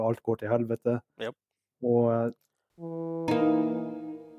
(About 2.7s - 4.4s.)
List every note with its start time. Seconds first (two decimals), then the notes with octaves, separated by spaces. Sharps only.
2.81 E3
3.28 A#3 D#4